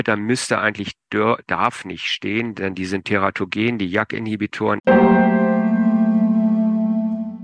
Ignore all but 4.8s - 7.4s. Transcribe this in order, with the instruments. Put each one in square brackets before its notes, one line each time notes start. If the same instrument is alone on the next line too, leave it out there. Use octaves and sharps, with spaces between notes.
[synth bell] F#3 G3 A#3 [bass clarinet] A3 [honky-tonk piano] G4 C5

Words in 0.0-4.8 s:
da müsste eigentlich darf nicht stehen, denn die sind teratogen, die JAK-Inhibitoren,